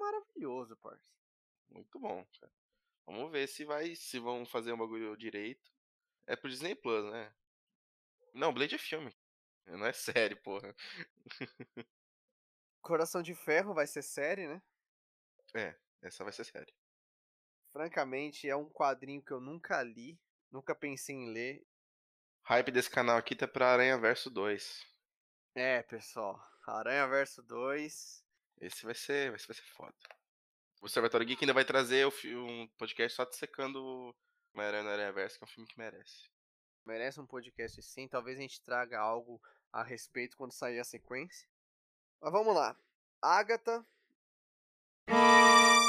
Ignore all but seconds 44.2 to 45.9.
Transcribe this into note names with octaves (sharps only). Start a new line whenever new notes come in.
A#3 A4 D#5 B5 D6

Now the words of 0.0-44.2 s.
maravilhoso, parça. Muito bom, cara. Vamos ver se vai, se vão fazer um bagulho direito. É pro Disney Plus, né? Não, Blade é filme. Não é série, porra. Coração de Ferro vai ser série, né? É, essa vai ser série. Francamente, é um quadrinho que eu nunca li, nunca pensei em ler. Hype desse canal aqui tá pra Aranha Verso 2. É, pessoal. Aranha Verso 2. Esse vai ser, vai ser foda. O Observatório Geek ainda vai trazer um podcast só dissecando Homem-Aranha no Aranha Verso, que é um filme que merece. Merece um podcast sim. Talvez a gente traga algo a respeito quando sair a sequência. Mas vamos lá. Agatha